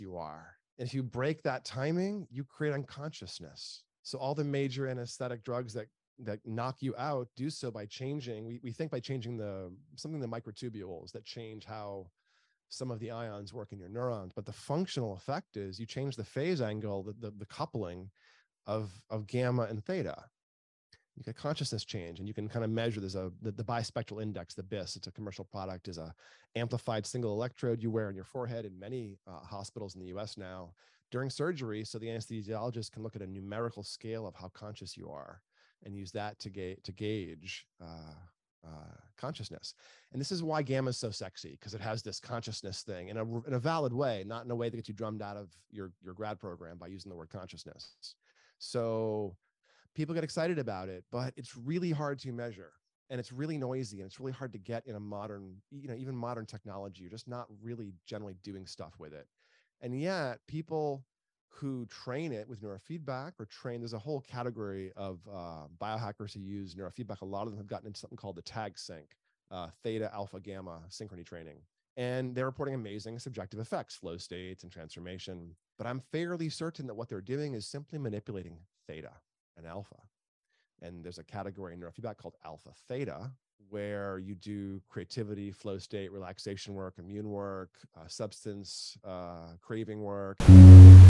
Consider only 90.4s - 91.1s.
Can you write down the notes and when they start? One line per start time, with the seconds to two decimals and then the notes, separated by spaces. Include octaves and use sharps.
90.48 F#2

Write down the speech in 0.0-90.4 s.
you are. And if you break that timing, you create unconsciousness. So all the major anesthetic drugs that that knock you out do so by changing we, we think by changing the something the microtubules that change how some of the ions work in your neurons but the functional effect is you change the phase angle the, the, the coupling of of gamma and theta. You get consciousness change and you can kind of measure there's a the, the bispectral index the bis it's a commercial product is a amplified single electrode you wear on your forehead in many uh, hospitals in the us now. During surgery so the anesthesiologist can look at a numerical scale of how conscious you are and use that to, ga- to gauge uh, uh, consciousness. And this is why gamma is so sexy because it has this consciousness thing in a, in a valid way, not in a way that gets you drummed out of your, your grad program by using the word consciousness. So people get excited about it, but it's really hard to measure and it's really noisy and it's really hard to get in a modern, you know, even modern technology. You're just not really generally doing stuff with it. And yet people who train it with neurofeedback or train there's a whole category of uh, biohackers who use neurofeedback. A lot of them have gotten into something called the tag sync uh, theta alpha gamma synchrony training. And they're reporting amazing subjective effects flow states and transformation. But i'm fairly certain that what they're doing is simply manipulating theta and alpha. And there's a category in neurofeedback called alpha theta where you do creativity, flow state, relaxation work, immune work, uh, substance uh, craving work.